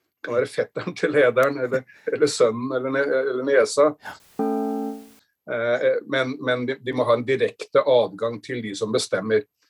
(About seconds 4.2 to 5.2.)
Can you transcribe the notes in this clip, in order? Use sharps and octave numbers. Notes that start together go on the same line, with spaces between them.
A3 C#4 A4 G5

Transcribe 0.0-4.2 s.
Det kan være fetteren til lederen, eller, eller sønnen, eller, niesa.